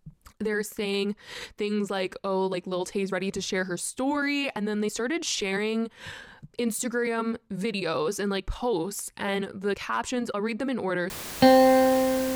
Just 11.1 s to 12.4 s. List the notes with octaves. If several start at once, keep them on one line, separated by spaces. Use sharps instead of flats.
C4